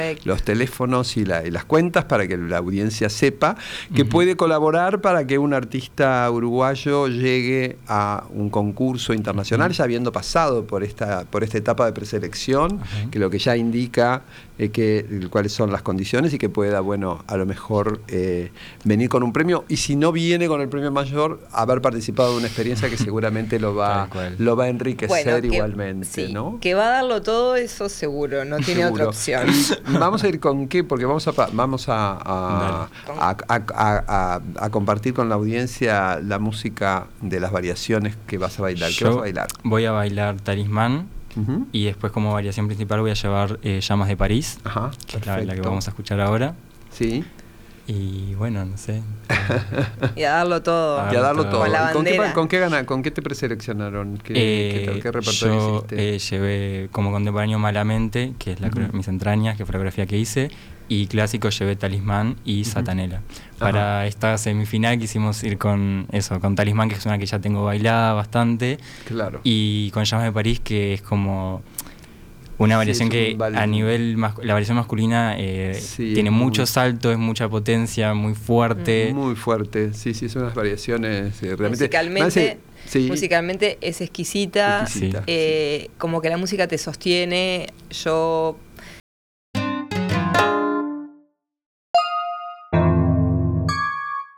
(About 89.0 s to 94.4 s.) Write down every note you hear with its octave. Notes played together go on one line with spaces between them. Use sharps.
C4 D4
F#3 G#4
F#2 E3 F4
G#3 D4 F4
F5 D#6
F2 A2 D#3 E3 C4
C#6 D6 G#6